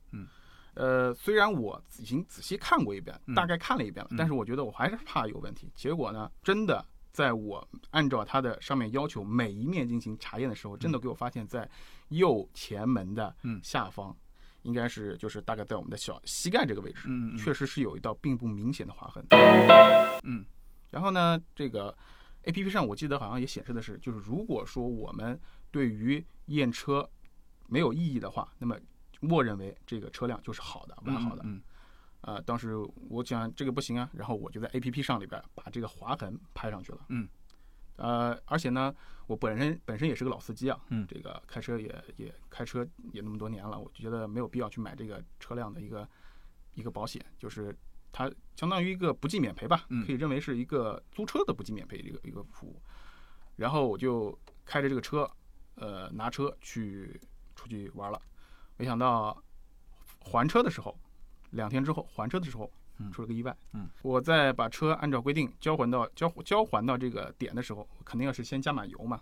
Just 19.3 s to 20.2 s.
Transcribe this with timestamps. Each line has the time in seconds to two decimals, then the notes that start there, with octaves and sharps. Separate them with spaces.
19.32 A2 F#3 B4 D#5
19.69 C5 E5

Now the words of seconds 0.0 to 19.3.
嗯。呃，虽然我已经仔细看过一遍嗯，大概看了一遍了，嗯但是我觉得我还是怕有问题。结果呢，真的在我按照它的上面要求每一面进行查验的时候，真的给我发现，在右前门的嗯。下方，应该是就是大概在我们的小膝盖这个位置，确实是有一道并不明显的划痕。